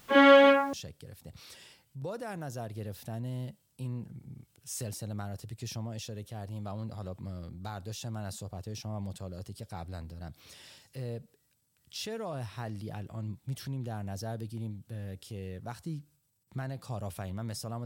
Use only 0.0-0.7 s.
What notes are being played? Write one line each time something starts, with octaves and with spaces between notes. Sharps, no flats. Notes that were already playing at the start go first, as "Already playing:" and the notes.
C#4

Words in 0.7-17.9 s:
شکل گرفته. با در نظر گرفتن این سلسله مراتبی که شما اشاره کردین و اون حالا برداشت من از صحبت شما و مطالعاتی که قبلا دارم. چه راه حلی الان می‌تونیم در نظر بگیریم که وقتی من کارآفرین من مثالمو